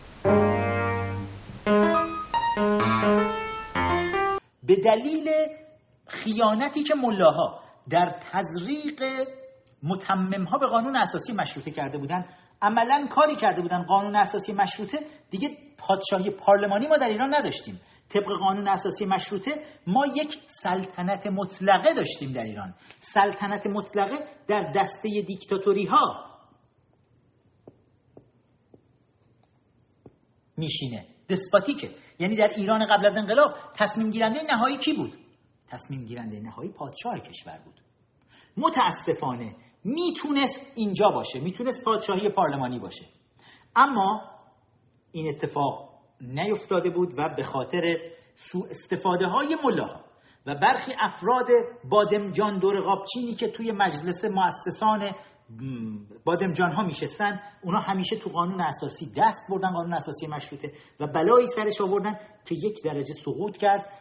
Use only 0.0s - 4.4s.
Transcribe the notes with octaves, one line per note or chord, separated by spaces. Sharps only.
G2 A#2 G3 G#3 A#3
G#3
E4
D#6
A#5
G#3
A2
G#3
A4
F2
F4
G4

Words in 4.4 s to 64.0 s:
به دلیل خیانتی که ملاها در تزریق متمم ها به قانون اساسی مشروطه کرده بودن عملا کاری کرده بودن قانون اساسی مشروطه دیگه پادشاهی پارلمانی ما در ایران نداشتیم. طبق قانون اساسی مشروطه ما یک سلطنت مطلقه داشتیم در ایران. سلطنت مطلقه در دسته دیکتاتوری ها میشینه. دسپاتیکه. یعنی در ایران قبل از انقلاب تصمیم گیرنده نهایی کی بود؟ تصمیم گیرنده نهایی پادشاه کشور بود. متاسفانه می‌تونست اینجا باشه می‌تونست پادشاهی پارلمانی باشه. اما این اتفاق نیفتاده بود و به خاطر سوء استفاده های ملا و برخی افراد بادمجان دور قابچینی که توی مجلس مؤسسان بادمجان ها میشستن اونا همیشه تو قانون اساسی دست بردن قانون اساسی مشروطه و بلایی سرش آوردن که یک درجه سقوط کرد